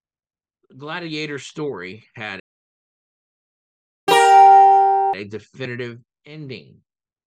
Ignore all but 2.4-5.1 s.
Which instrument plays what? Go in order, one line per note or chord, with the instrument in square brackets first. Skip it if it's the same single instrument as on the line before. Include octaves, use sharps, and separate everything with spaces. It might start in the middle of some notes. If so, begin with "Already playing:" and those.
[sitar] G4 A#4